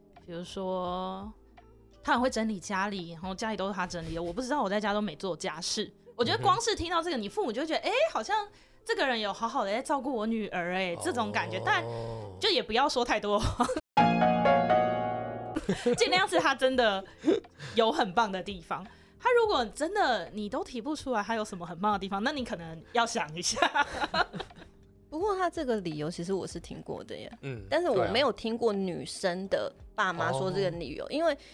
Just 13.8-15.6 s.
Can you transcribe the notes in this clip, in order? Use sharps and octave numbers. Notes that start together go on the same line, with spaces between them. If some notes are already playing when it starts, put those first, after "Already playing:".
A#1 A#2 F3 F5 G#5
D#5 F#5
C#5 F5
D#5 F#5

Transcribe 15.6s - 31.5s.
尽量是他真的有很棒的地方。他如果真的你都提不出来他有什么很棒的地方，那你可能要想一下。不过他这个理由其实我是听过的耶，嗯，但是我没有听过女生的爸妈说这个理由，因为